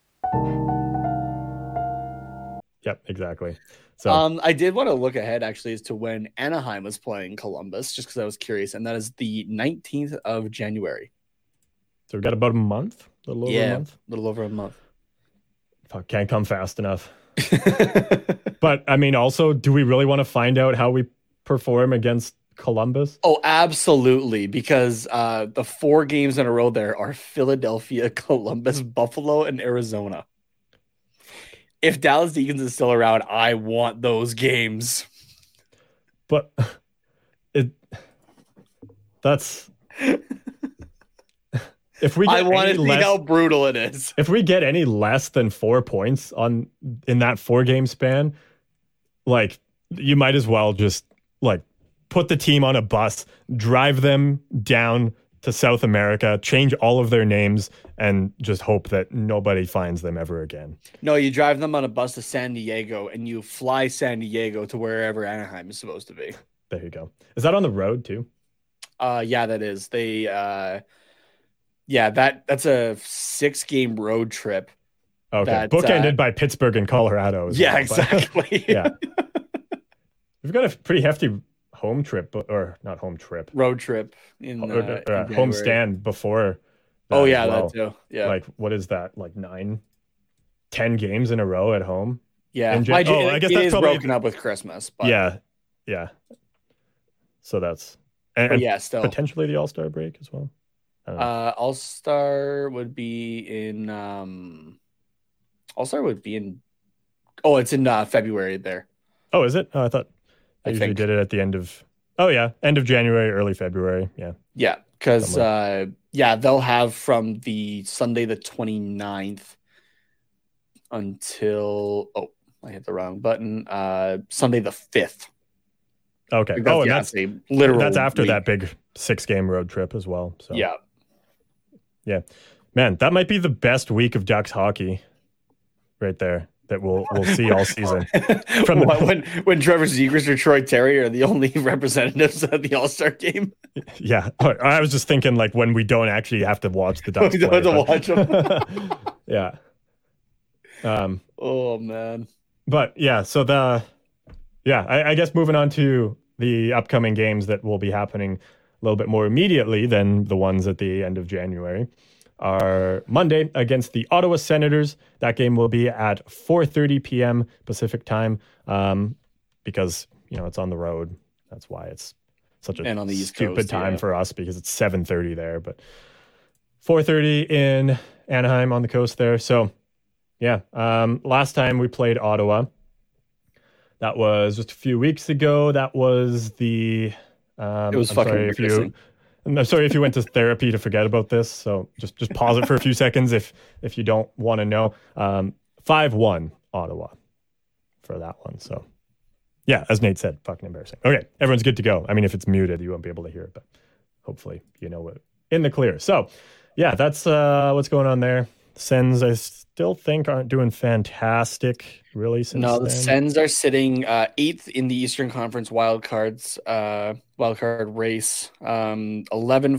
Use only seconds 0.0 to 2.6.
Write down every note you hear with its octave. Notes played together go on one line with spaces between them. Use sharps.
F#5
C2 C3 D#3 A#3 D#4 A5
F#5
F#5
F5
F5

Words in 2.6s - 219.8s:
yeah, exactly. So Um, I did want to look ahead actually as to when Anaheim was playing Columbus, just because I was curious, and that is the 19th of January. so we've got about a month, a little over a month. a little over a month. Fuck, can't come fast enough. But I mean, also, do we really want to find out how we perform against Columbus? Oh, absolutely, because uh, the four games in a row there are Philadelphia, Columbus, Buffalo, and Arizona. If Dallas Eakins is still around, I want those games. but it that's if we get I want to see less, how brutal it is. if we get any less than four points on in that four game span like you might as well just like put the team on a bus drive them down to south america change all of their names and just hope that nobody finds them ever again No, you drive them on a bus to San Diego and you fly San Diego to wherever Anaheim is supposed to be. there you go is that on the road too Uh yeah, that is. They uh yeah, that that's a six game road trip. okay That, bookended uh, by pittsburgh and colorado Yeah, well, but- exactly. yeah. We've got a pretty hefty home trip, or not home trip, road trip in, uh, or, in uh, home stand before. Oh yeah, well. that too. Yeah. Like, what is that? Like nine, ten games in a row at home? yeah. My, oh, I guess that's is probably- broken up with Christmas, but yeah, yeah. So that's and, and yeah, still. potentially the All Star break as well. I don't know. Uh All Star would be in um All Star would be in Oh, it's in uh, February there. oh, is it? Oh, I thought I, I usually think. did it at the end of. Oh yeah, end of January, early February. Yeah. Yeah, because uh, yeah, they'll have from the Sunday the 29th until oh, I hit the wrong button. Uh, Sunday the fifth. Okay. That's, oh, and that's it's a literal. that's after week. that big six game road trip as well. So yeah, Yeah, Man, that might be the best week of Ducks hockey, right there. That we'll we'll see all season. From the- when when Trevor Zegras or Troy Terry are the only representatives at the All Star game, Yeah, I was just thinking like when we don't actually have to watch the Ducks. we don't play, have to but- watch them. yeah. Um, oh man, but yeah, so the yeah, I, I guess moving on to the upcoming games that will be happening a little bit more immediately than the ones at the end of January are Monday against the Ottawa Senators. That game will be at 4:30 p.m. Pacific time, um, because you know it's on the road. That's why it's such a And on the East stupid Coast, time yeah. for us because it's 7:30 there, but 4:30 in Anaheim on the coast there. So yeah, um, last time we played Ottawa, that was just a few weeks ago. That was the. Um, It was I'm fucking sorry if you. I'm sorry if you went to therapy to forget about this. So just just pause it for a few seconds if if you don't want to know. Um, Five one Ottawa for that one. So yeah, as Nate said, fucking embarrassing. Okay, everyone's good to go. I mean, if it's muted, you won't be able to hear it, but hopefully you know what in the clear. So yeah, that's uh, what's going on there. Sens, I still think aren't doing fantastic. Really, since no, the then. Sens are sitting uh, eighth in the Eastern Conference wildcards uh, wildcard race, um, 11,